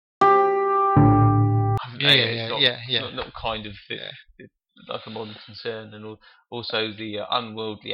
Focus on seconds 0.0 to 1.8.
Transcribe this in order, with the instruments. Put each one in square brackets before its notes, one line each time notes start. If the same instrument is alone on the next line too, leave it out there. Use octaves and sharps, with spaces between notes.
[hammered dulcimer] G4
[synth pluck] A#1 A2 [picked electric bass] D3